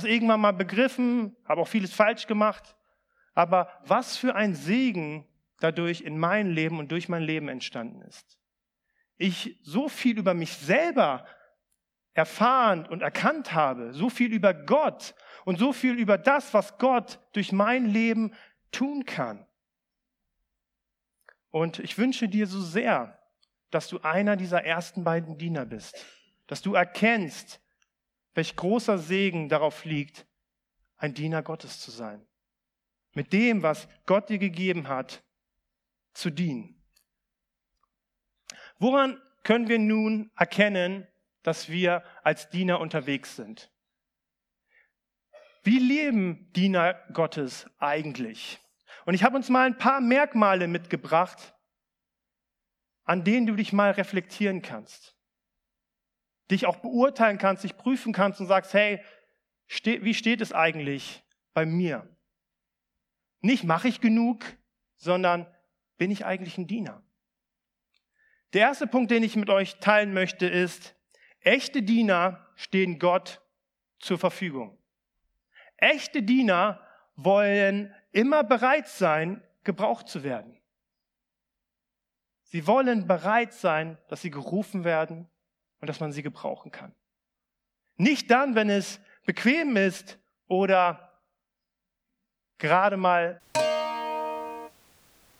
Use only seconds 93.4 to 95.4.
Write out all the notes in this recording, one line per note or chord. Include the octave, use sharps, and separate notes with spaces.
A#3 D#4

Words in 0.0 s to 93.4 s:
irgendwann mal begriffen, habe auch vieles falsch gemacht. Aber was für ein Segen dadurch in mein Leben und durch mein Leben entstanden ist. Ich so viel über mich selber erfahren und erkannt habe, so viel über Gott und so viel über das, was Gott durch mein Leben tun kann. Und ich wünsche dir so sehr, dass du einer dieser ersten beiden Diener bist, dass du erkennst, welch großer Segen darauf liegt, ein Diener Gottes zu sein. Mit dem, was Gott dir gegeben hat, zu dienen. Woran können wir nun erkennen, dass wir als Diener unterwegs sind? Wie leben Diener Gottes eigentlich? Und ich habe uns mal ein paar Merkmale mitgebracht, an denen du dich mal reflektieren kannst. Dich auch beurteilen kannst, dich prüfen kannst und sagst, hey, wie steht es eigentlich bei mir? Nicht mache ich genug, sondern bin ich eigentlich ein Diener? Der erste Punkt, den ich mit euch teilen möchte, ist, echte Diener stehen Gott zur Verfügung. Echte Diener wollen immer bereit sein, gebraucht zu werden. Sie wollen bereit sein, dass sie gerufen werden und dass man sie gebrauchen kann. Nicht dann, wenn es bequem ist oder gerade mal